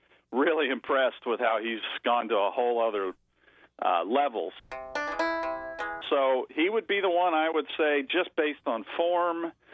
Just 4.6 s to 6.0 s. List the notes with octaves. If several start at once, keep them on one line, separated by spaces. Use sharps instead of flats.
C3
D4
E3 G#3
E4
C3
E3 G#3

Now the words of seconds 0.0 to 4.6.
really impressed with how he's gone to a whole other uh, level.